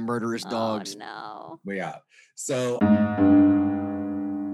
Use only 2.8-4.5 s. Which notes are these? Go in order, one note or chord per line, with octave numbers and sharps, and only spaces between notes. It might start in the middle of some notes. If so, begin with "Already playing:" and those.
G#2
G2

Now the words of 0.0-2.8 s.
murderous dogs. Oh, no. But yeah. So